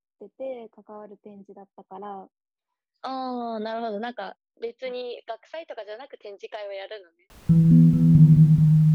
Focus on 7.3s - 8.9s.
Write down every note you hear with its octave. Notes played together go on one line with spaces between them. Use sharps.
E3
B3
E3
D#3
D#3
D#3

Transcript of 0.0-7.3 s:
てて関わる展示だったから。ああ、なるほど。なんか別に学祭とかじゃなく展示会をやるのね。